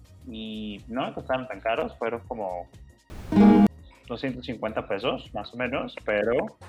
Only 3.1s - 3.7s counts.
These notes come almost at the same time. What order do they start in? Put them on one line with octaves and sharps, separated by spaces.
D#4 G#3 A#3